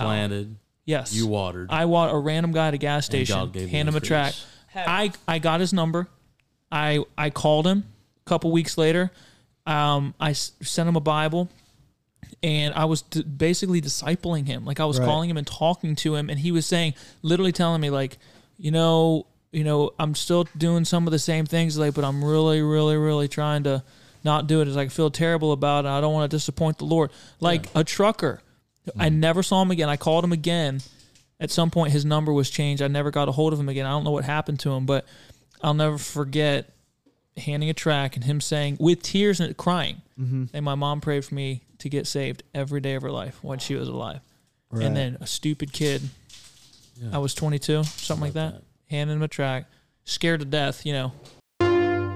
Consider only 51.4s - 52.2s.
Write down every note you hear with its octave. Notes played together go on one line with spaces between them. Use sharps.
G2 F4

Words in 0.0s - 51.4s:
planted. Yes. You watered. I want a random guy at a gas and station, God gave hand you him a the tract. fruits. I, I got his number. I I called him a couple weeks later. Um, I s- sent him a Bible, and I was d- basically discipling him. Like I was Right. calling him and talking to him, and he was saying, literally telling me, like, you know, you know, I'm still doing some of the same things, like, but I'm really, really, really trying to not do it. It's like I feel terrible about it. I don't want to disappoint the Lord. Like a trucker, I mm. never saw him again. I called him again. At some point, his number was changed. I never got a hold of him again. I don't know what happened to him, but I'll never forget handing a tract and him saying with tears and crying, mm-hmm. and my mom prayed for me to get saved every day of her life when she was alive. Right. And then a stupid kid, I was 22, something like that, that. handing him a tract, scared to death, you know,